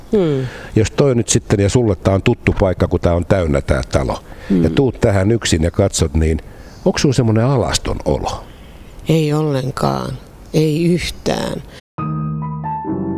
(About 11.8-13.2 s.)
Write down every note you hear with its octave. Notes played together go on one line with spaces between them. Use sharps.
D#2 D#3 A3 D#6
B5
A5
F#1 F#2 E3 G3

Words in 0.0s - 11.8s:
Hmm. Jos toi nyt sitten, ja sulle tämä on tuttu paikka, kun tämä on täynnä tämä talo, hmm. ja tuut tähän yksin ja katsot, niin onko sulla semmoinen alaston olo? Ei ollenkaan, ei yhtään.